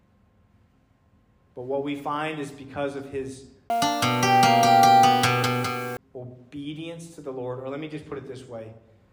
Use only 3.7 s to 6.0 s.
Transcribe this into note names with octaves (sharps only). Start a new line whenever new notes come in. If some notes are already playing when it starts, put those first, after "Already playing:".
Already playing: A#3
D4
B2
G4
A#3
G4
G4
B3
B2
B2
B2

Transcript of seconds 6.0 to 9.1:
obedience to the Lord, or let me just put it this way